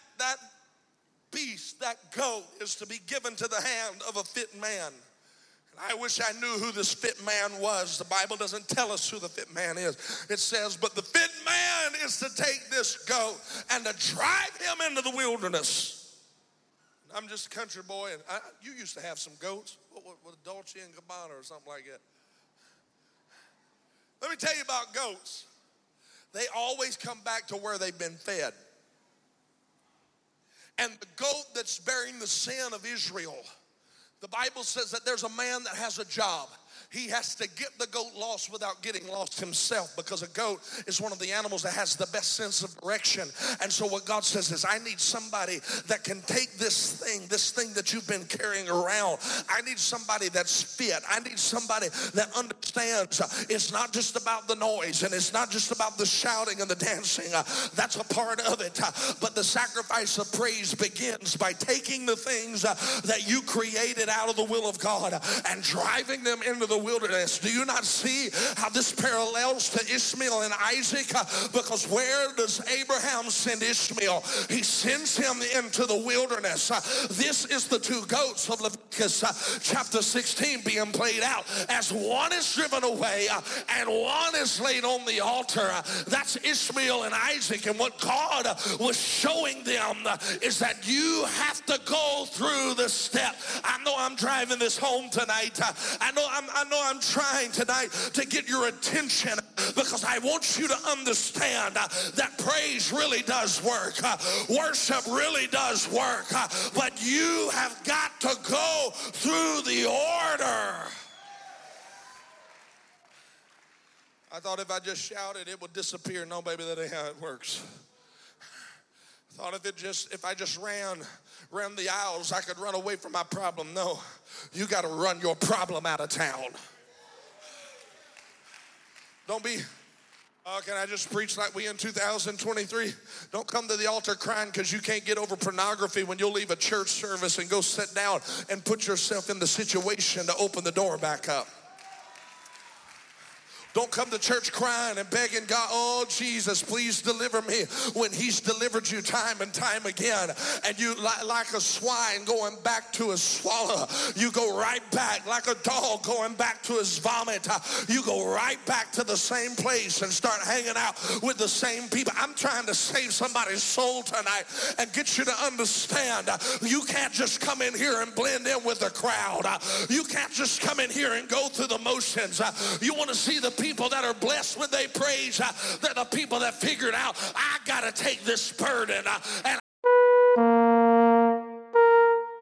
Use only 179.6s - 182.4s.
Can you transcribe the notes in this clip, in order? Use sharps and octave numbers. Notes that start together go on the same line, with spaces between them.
B4
A#3
A#4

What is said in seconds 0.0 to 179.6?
that beast, that goat, is to be given to the hand of a fit man. I wish I knew who this fit man was. The Bible doesn't tell us who the fit man is. It says, but the fit man is to take this goat and to drive him into the wilderness. I'm just a country boy, and I, you used to have some goats. What, what, what Dolce and Gabbana or something like that. Let me tell you about goats. They always come back to where they've been fed. And the goat that's bearing the sin of Israel, the Bible says that there's a man that has a job he has to get the goat lost without getting lost himself because a goat is one of the animals that has the best sense of direction. And so, what God says is, I need somebody that can take this thing, this thing that you've been carrying around. I need somebody that's fit. I need somebody that understands it's not just about the noise and it's not just about the shouting and the dancing. That's a part of it. But the sacrifice of praise begins by taking the things that you created out of the will of God and driving them into the wilderness. Do you not see how this parallels to Ishmael and Isaac? Uh, because where does Abraham send Ishmael? He sends him into the wilderness. Uh, this is the two goats of Leviticus uh, chapter 16 being played out as one is driven away and one is laid on the altar. That's Ishmael and Isaac. And what God was showing them is that you have to go through the step. I know I'm driving this home tonight. I know I'm, I know I'm trying tonight to get your attention because I want you to understand uh, that praise really does work. Uh, worship really does work. Uh, but you have got to go through the order. I thought if I just shouted, it would disappear. No, baby, that ain't how it works. I thought if it just if I just ran ran the aisles, I could run away from my problem. No, you got to run your problem out of town. Don't be, uh, can I just preach like we in 2023? Don't come to the altar crying because you can't get over pornography when you'll leave a church service and go sit down and put yourself in the situation to open the door back up. Don't come to church crying and begging God, oh Jesus, please deliver me when He's delivered you time and time again. And you, like a swine going back to his swallow, you go right back, like a dog going back to his vomit. You go right back to the same place and start hanging out with the same people. I'm trying to save somebody's soul tonight and get you to understand you can't just come in here and blend in with the crowd. You can't just come in here and go through the motions. You want to see the people that are blessed when they praise. Uh, they're the people that figured out, I got to take this burden uh, and